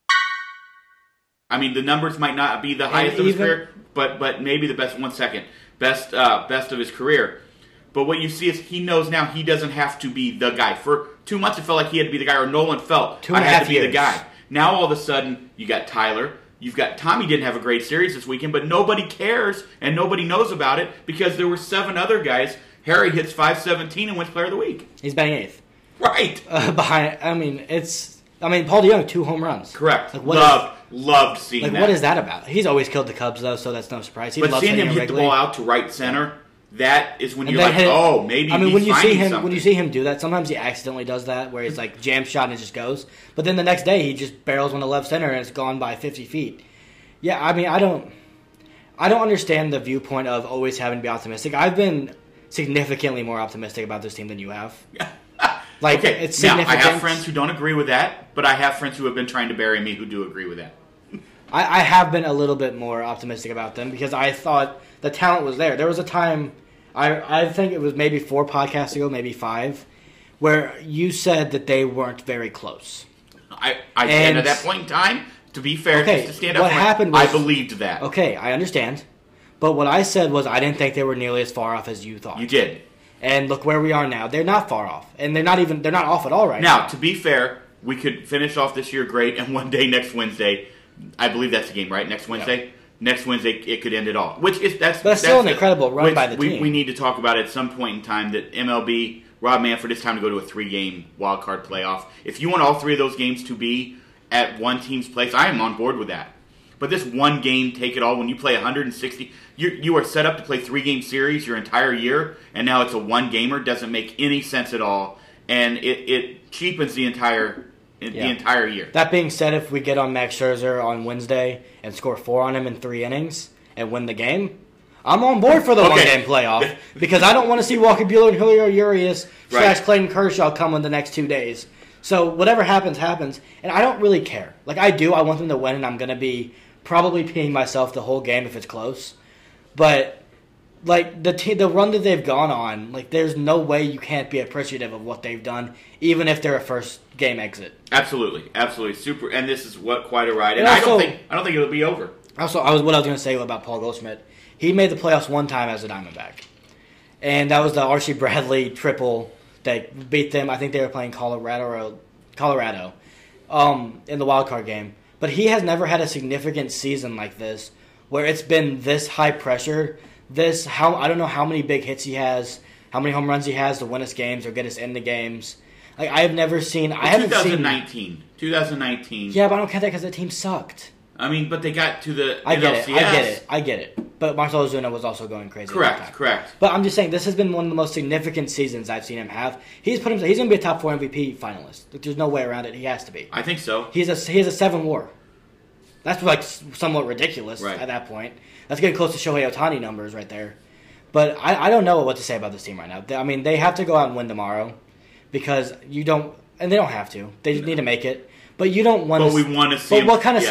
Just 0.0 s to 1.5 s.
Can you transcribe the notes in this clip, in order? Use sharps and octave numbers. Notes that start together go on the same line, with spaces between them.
C#6 F#6 G6 A#6 B6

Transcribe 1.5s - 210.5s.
I mean, the numbers might not be the highest of his even- career, but but maybe the best. One second, best uh, best of his career. But what you see is he knows now he doesn't have to be the guy. For two months, it felt like he had to be the guy, or Nolan felt Two I had to be the guy. Now all of a sudden, you got Tyler. You've got Tommy. Didn't have a great series this weekend, but nobody cares and nobody knows about it because there were seven other guys. Harry hits five seventeen and wins Player of the Week. He's batting eighth. Right. Uh, behind. I mean, it's. I mean, Paul DeJong two home runs. Correct. Like, loved loved seeing Like that. what is that about? He's always killed the Cubs though, so that's no surprise. He But loves seeing him hit the ball out to right center, that is when And you're like, hit- oh, maybe. I mean, he's when you see him, something. when you see him do that, sometimes he accidentally does that, where he's like jam shot and it just goes. But then the next day, he just barrels one to left center and it's gone by fifty feet. Yeah, I mean, I don't, I don't understand the viewpoint of always having to be optimistic. I've been significantly more optimistic about this team than you have. Like okay, it's now I have friends who don't agree with that, but I have friends who have been trying to bury me who do agree with that. I, I have been a little bit more optimistic about them because I thought the talent was there. There was a time, I I think it was maybe four podcasts ago, maybe five, where you said that they weren't very close. I, I And- and at that point in time, to be fair, Okay, just to stand up, what for it, happened I was- believed that. Okay, I understand, but what I said was I didn't think they were nearly as far off as you thought. You did. and look where we are now. They're not far off, and they're not even they're not off at all right now. Now, to be fair, we could finish off this year great, and one day next Wednesday, I believe that's the game, right? Next Wednesday. Next Wednesday, it could end it all. Which is that's But it's still that's an incredible run by the we, team. We need to talk about at some point in time that MLB Rob Manfred it's time to go to a three game wild card playoff. If you want all three of those games to be at one team's place, I am on board with that. But this one game take it all when you play 160, you you are set up to play three game series your entire year, and now it's a one gamer doesn't make any sense at all, and it, it cheapens the entire Yeah. the entire year. That being said, if we get on Max Scherzer on Wednesday and score four on him in three innings and win the game, I'm on board for the Okay. one game playoff because I don't want to see Walker Buehler and Julio Urias slash Clayton Kershaw come in the next two days. So whatever happens, happens, and I don't really care. Like I do, I want them to win, and I'm gonna be probably peeing myself the whole game if it's close. But like the te- the run that they've gone on, like there's no way you can't be appreciative of what they've done, even if they're a first game exit. Absolutely, absolutely super. And this is what quite a ride. And And I don't also- think I don't think it'll be over. Also, I was what I was going to say about Paul Goldschmidt. He made the playoffs one time as a Diamondback, and that was the Archie Bradley triple that beat them. I think they were playing Colorado Colorado um, in the wild card game. But he has never had a significant season like this, where it's been this high pressure. This how I don't know how many big hits he has, how many home runs he has to win us games or get us in the games. Like I have never seen. I haven't seen. 2019, 2019. Yeah, but I don't count that because the team sucked. I mean, but they got to the I get it. I get it. I get it. But Marcell Ozuna was also going crazy. Correct, correct. But I'm just saying this has been one of the most significant seasons I've seen him have. He's put him. He's going to be a top four MVP finalist. There's no way around it. He has to be. I think so. He's a he has a seven WAR. That's like somewhat ridiculous Right. at that point. That's getting close to Shohei Ohtani numbers right there. But I, I don't know what to say about this team right now. They- I mean, they have to go out and win tomorrow because you don't, and they don't have to. They just need to make it. But you don't want. But we wanna see But them- what kind of yes.